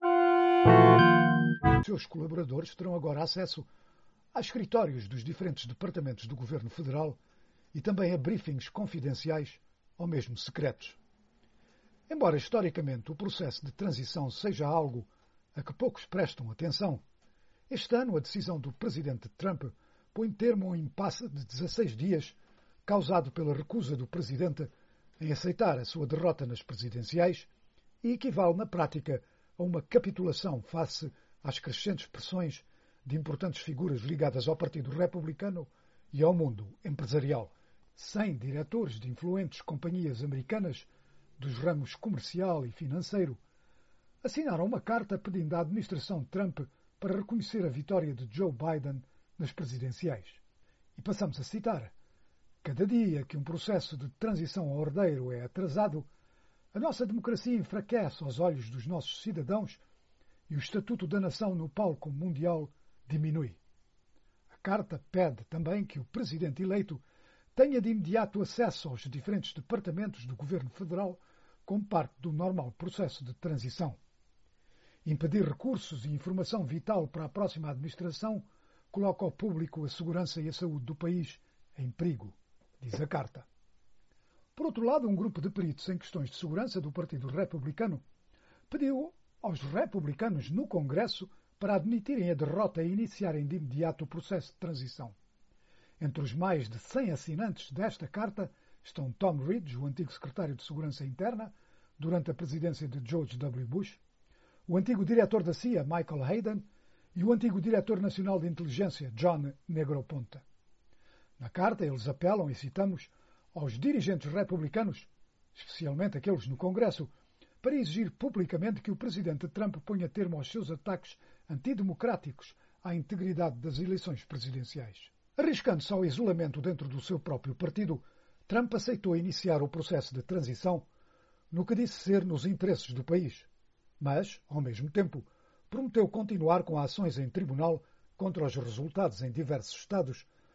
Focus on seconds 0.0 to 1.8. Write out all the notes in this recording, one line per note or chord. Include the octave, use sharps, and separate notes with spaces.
F4 F#5
A#2 E3 F3 A3 F#4
D#3 F3 A#3 G6
G1 C2 B2 D3 B3 E4